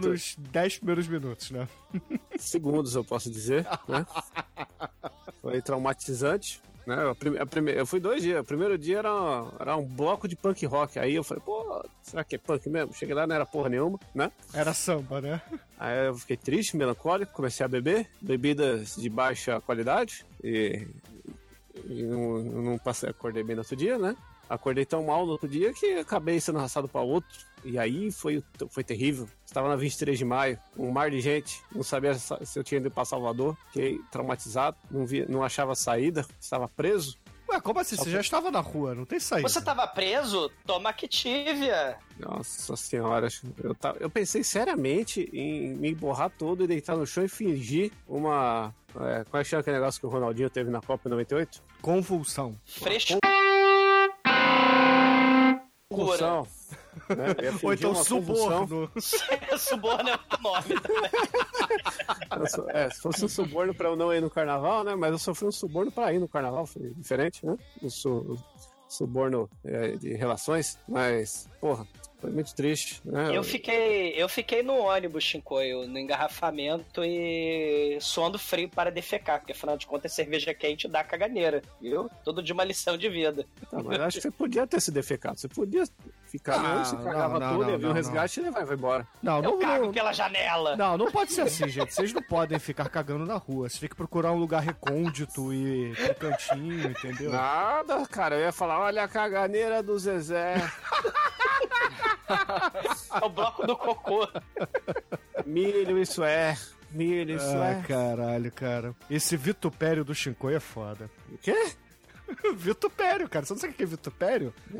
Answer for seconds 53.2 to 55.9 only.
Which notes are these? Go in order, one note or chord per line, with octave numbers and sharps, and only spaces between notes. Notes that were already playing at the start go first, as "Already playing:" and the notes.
G4
C4 B4